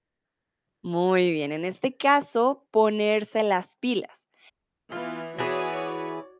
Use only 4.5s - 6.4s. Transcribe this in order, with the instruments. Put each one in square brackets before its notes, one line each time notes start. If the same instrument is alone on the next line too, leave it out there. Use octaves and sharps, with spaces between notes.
[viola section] E3 B3 [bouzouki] F4
[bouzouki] E3 B3 G#4 [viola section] F#4 C#5 D5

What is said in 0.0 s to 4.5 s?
Muy bien. En este caso, ponerse las pilas.